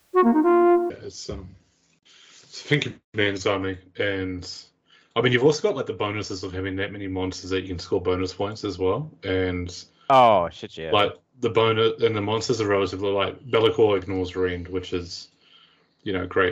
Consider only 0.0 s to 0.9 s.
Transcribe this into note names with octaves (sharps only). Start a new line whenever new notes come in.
F#4
A#3
D#4
F4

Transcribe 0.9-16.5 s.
it's um, a thinking man's army, and I mean, you've also got like the bonuses of having that many monsters that you can score bonus points as well, and Oh shit, yeah. like the bonus and the monsters are relatively like Be'lakor ignores rend, which is you know great